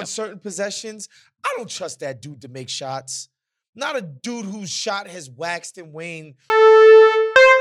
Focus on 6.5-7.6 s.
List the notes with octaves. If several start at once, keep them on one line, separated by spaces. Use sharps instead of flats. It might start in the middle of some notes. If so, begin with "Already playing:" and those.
Already playing: A4
C5